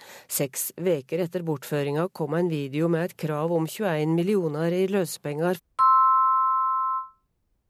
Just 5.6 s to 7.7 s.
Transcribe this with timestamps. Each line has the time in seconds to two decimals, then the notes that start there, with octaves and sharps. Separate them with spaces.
5.79 C6 E6